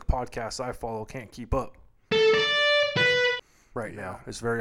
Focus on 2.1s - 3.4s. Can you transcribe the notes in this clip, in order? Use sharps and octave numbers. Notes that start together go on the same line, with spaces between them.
A4
D5
B4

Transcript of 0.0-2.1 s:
podcasts I follow can't keep up